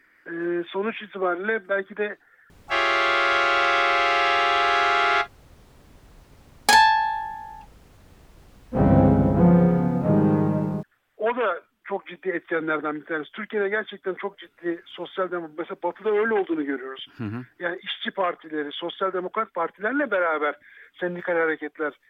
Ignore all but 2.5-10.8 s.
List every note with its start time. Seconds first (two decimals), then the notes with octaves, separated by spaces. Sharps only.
2.70 F4 G4 G#4 C#5 E5 F5
6.69 G#5 A5
8.74 G1 C2 C#3 E3 G#3 C4
9.35 C#3 F3 F#3 B3
10.01 G#2 D#3 F3 G3 G#3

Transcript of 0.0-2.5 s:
e, sonuç itibariyle belki de